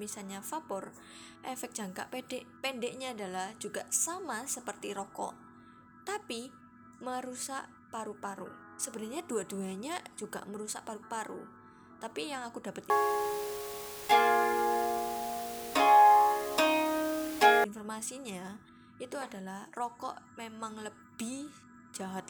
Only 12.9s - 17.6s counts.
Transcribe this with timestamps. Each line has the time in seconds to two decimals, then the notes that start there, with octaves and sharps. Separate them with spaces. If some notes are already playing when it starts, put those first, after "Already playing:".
Already playing: F4 G#4 C#5
14.09 A#3 F4 G#4
15.75 C#4 D#4 F4 G#4 D#5
16.58 D#4 D#5
17.41 A#3 D#4 G#4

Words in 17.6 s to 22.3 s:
informasinya itu adalah rokok memang lebih jahat